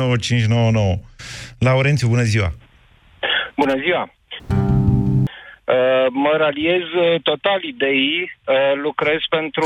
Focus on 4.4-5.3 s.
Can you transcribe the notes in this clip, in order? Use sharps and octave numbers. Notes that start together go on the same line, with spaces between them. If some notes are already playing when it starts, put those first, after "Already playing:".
G2 C3
C3
B2
C3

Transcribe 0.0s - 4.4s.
Laurențiu, bună ziua! Bună ziua!